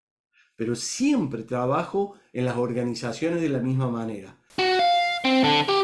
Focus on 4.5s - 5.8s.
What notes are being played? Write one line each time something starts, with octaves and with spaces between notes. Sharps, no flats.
F#4
F5
C4
D3
G4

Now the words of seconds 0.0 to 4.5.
Pero siempre trabajo en las organizaciones de la misma manera.